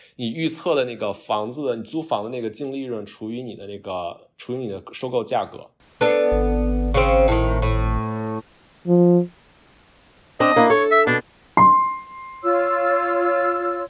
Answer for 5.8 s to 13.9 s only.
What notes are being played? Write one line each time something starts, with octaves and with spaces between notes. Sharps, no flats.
B3 D4 A4
G#1
C#3 C4
A2 D#3
A2
F3
C4 D4 D#5
A#3 D4 E4
A4 C#5
E5
B2 D4
C6
F4 C#5 E6